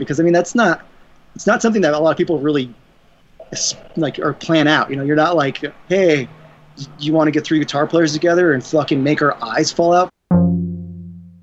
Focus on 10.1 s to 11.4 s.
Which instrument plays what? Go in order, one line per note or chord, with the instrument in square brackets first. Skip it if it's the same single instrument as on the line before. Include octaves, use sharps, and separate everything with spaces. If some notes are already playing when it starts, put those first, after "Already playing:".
[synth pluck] F#2 F3